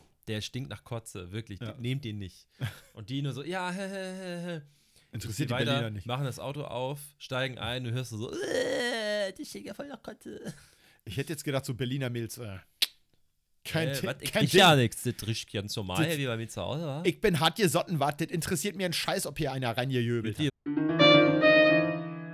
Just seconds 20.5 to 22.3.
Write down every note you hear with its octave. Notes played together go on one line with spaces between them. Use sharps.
D3
D#3
E3
D#3 F3 D5
D#3 F3
D#3
D3 D#5
D#3
D3 E3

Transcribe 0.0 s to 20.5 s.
Der stinkt nach Kotze, wirklich. Ja. Nehmt den nicht. Und die nur so: Ja, hä, hä, hä, hä. Interessiert die Geh Berliner nicht. machen das Auto auf, steigen ein, du hörst so: äh, Die ja voll nach Kotze. Ich hätte jetzt gedacht, so Berliner Mails. Äh, kein, äh, was, ich kein Ding. ja nichts, das riecht ganz normal, Das- wie bei mir zu Hause war. Ich bin hart gesotten, was, das interessiert mir ein Scheiß, ob hier einer reingejöbelt hat.